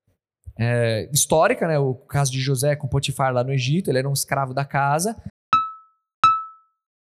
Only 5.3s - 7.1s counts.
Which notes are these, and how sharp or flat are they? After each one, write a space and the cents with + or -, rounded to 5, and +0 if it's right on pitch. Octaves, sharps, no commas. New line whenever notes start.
E6 -20
E6 -15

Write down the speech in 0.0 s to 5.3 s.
é, histórica, né? O caso de José com Potifar lá no Egito, ele era um escravo da casa.